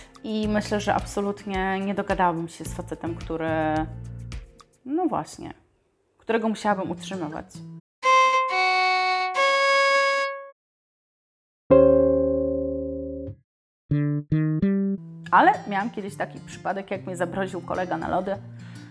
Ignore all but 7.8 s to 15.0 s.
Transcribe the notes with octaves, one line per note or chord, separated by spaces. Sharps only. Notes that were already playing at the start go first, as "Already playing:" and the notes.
C5
F#4
C#5
D#2 C#4 G4 C5 C#5
D3
D#3
G3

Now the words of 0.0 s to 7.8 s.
i myślę, że absolutnie nie dogadałabym się z facetem, który... No właśnie. Którego musiałabym utrzymywać.